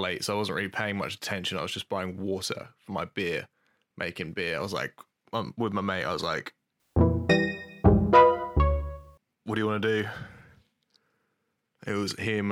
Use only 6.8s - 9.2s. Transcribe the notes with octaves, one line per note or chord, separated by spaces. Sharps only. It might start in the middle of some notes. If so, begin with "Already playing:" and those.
F2 A#2 E3
E3 G3 A#6 D#7
B1 F2 G#2 E3 G3 G#3
F4 B4 D#5 F5 B5
D2 C#5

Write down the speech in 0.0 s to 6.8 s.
late, so I wasn't really paying much attention. I was just buying water for my beer, making beer. I was like, um, with my mate, I was like,